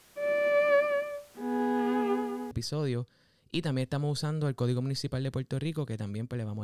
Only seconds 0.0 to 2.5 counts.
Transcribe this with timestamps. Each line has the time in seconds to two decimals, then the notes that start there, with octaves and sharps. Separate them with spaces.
0.19 D5
1.38 B3 G#4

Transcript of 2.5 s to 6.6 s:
episodio. Y también estamos usando el Código Municipal de Puerto Rico, que también pues, le vamos